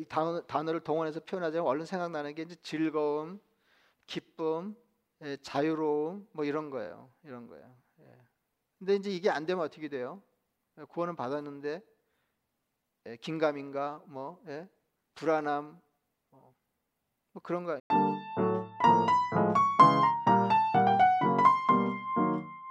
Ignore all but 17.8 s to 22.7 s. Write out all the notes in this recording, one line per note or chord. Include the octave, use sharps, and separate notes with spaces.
D3 G3 A#3 A5
A2 F#3 A3
B5
A2 F3 A#3 A#5
B5
A2 F3 G#3
C#6
C#3 E3 G#3 C6
A#5
A#2 G3 A#3 A#5
A5
A#2 G3 A#3 F#5
G5
F#5
C#3 F#3 A#3 B5
B5
C6
B2 G3 A#3 C6
D#3 F#3 A#3